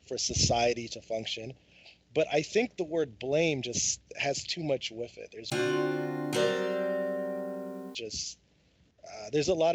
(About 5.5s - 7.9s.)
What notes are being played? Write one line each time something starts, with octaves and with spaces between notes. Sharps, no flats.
D3 C4 D4 F4 F#4 F#5
F#3 G3 C4 A#4 D5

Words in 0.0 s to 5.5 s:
for society to function, but I think the word blame just has too much with it. There's